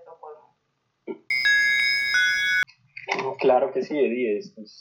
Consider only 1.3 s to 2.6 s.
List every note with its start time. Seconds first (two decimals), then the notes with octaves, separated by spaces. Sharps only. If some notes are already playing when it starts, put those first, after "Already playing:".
Already playing: C7 C#7
1.45 G#6
1.80 C#7
2.14 F#6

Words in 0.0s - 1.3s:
Estocolmo.